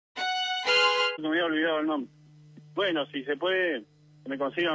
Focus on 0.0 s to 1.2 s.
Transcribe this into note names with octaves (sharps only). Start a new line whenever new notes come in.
F#5
G#4 B4 C6 F6